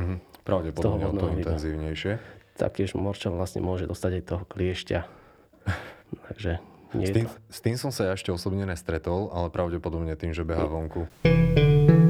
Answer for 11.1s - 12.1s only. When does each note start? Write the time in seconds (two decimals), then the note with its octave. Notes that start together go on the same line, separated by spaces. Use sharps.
11.24 F1 E3
11.56 D3
11.88 E3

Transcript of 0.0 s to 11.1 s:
Mm-hmm. Pravdepodobne o to intenzívnejšie taktiež morča vlastne môže dostať aj toho kliešťa. Takže nie s, tým, to... s tým som sa ja ešte osobne nestretol, ale pravdepodobne tým, že beha vonku.